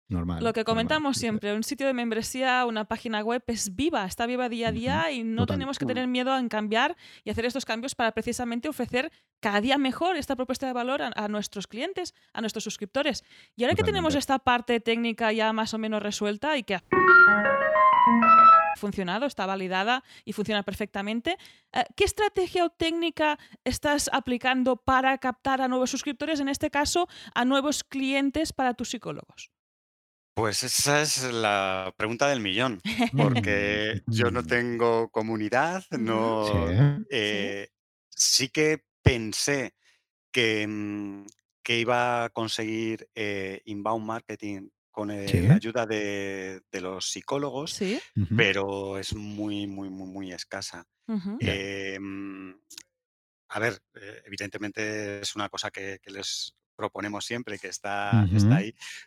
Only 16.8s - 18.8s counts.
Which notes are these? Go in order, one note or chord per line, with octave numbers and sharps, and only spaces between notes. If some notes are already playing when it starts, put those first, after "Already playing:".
F#4
F6
G#3
C#5
D#5
C6
B5
A#3
E5
E5
G#5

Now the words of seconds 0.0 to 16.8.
Lo que comentamos siempre, un sitio de membresía, una página web es viva, está viva día a día y no tenemos que tener miedo en cambiar y hacer estos cambios para precisamente ofrecer cada día mejor esta propuesta de valor a, nuestros clientes, a nuestros suscriptores. Y ahora que tenemos esta parte técnica ya más o menos resuelta y que ha